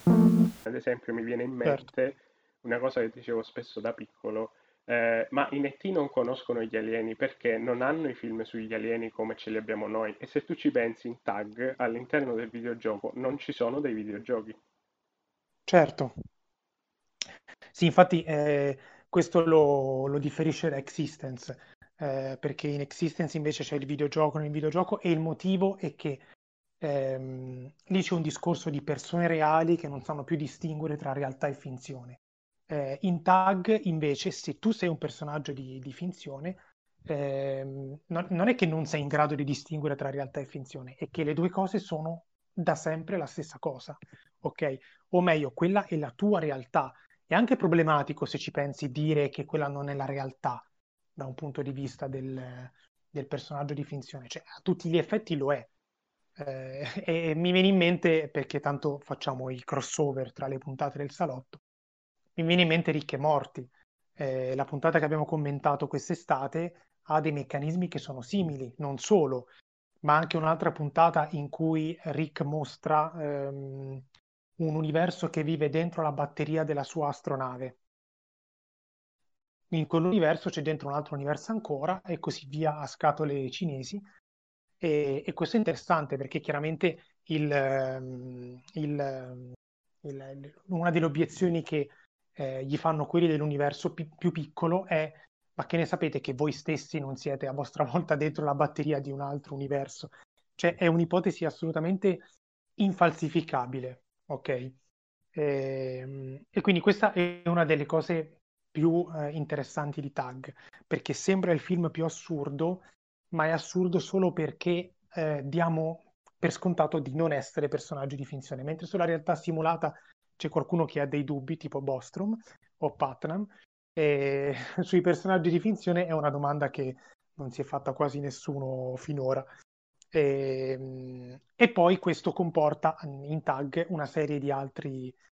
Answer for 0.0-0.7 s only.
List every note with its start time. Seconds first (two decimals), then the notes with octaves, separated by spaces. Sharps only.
0.07 F3
0.10 A#3
0.13 A3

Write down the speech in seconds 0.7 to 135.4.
Ad esempio mi viene in certo. mente... Certo una cosa che dicevo spesso da piccolo, eh, ma i netti non conoscono gli alieni perché non hanno i film sugli alieni come ce li abbiamo noi e se tu ci pensi in tag all'interno del videogioco non ci sono dei videogiochi. Certo. Sì, infatti eh, questo lo, lo, differisce da Existence, eh, perché in Existence invece c'è il videogioco nel videogioco e il motivo è che ehm, lì c'è un discorso di persone reali che non sanno più distinguere tra realtà e finzione. Eh, in tag, invece, se tu sei un personaggio di, di finzione, ehm, non, non, è che non sei in grado di distinguere tra realtà e finzione, è che le due cose sono da sempre la stessa cosa, ok? O meglio, quella è la tua realtà. È anche problematico se ci pensi dire che quella non è la realtà da un punto di vista del, del personaggio di finzione, cioè a tutti gli effetti lo è. Eh, e mi viene in mente perché tanto facciamo i crossover tra le puntate del salotto mi viene in mente Ricche Morti. Eh, la puntata che abbiamo commentato quest'estate ha dei meccanismi che sono simili, non solo, ma anche un'altra puntata in cui Rick mostra ehm, un universo che vive dentro la batteria della sua astronave. In quell'universo c'è dentro un altro universo ancora e così via a scatole cinesi. E, e questo è interessante perché chiaramente il, ehm, il, il, una delle obiezioni che eh, gli fanno quelli dell'universo pi- più piccolo è ma che ne sapete che voi stessi non siete a vostra volta dentro la batteria di un altro universo? Cioè è un'ipotesi assolutamente infalsificabile, ok? E, ehm, e quindi questa è una delle cose più eh, interessanti di Tag, perché sembra il film più assurdo, ma è assurdo solo perché eh, diamo per scontato di non essere personaggi di finzione, mentre sulla realtà simulata c'è qualcuno che ha dei dubbi, tipo Bostrom o Putnam, e sui personaggi di finzione è una domanda che non si è fatta quasi nessuno finora. E, ehm, e poi questo comporta in tag una serie di, altri,